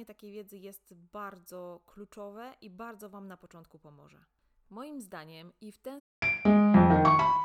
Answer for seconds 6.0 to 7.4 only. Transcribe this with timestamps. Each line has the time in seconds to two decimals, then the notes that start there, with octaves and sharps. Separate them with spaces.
6.22 D7
6.45 G#3
6.74 F2
6.90 D#3
7.05 C#6
7.19 B5